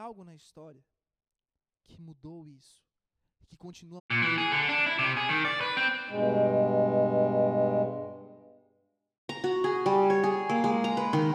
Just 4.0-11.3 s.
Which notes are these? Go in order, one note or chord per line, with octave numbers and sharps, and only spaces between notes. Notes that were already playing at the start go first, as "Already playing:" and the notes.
A#2
E3
G#4
D3
D4
E4
C3
G#4
D#3
D5
B4
C4
G2 B2 G#3
A#5
F#4
G#4
G3
C#5
G#4
A#3
G#3
A#5
B4
D#3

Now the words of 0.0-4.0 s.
algo na história que mudou isso e que continua